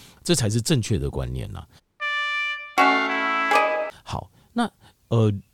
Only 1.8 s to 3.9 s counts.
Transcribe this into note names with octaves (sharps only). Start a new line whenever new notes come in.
D5
A3 C#4 F#4 F5
E4
G#4 D5 D#5